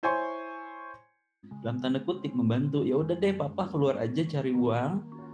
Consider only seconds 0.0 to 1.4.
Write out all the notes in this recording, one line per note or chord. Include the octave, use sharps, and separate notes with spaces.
E4 C5 C#5 G#5 C6 C#6